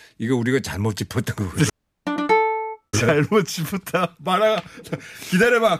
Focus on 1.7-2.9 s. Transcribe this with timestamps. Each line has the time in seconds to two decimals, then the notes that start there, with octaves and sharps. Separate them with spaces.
2.07 D4
2.18 D4
2.29 A4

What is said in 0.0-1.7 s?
이거 우리가 잘못 짚었던 거거든요.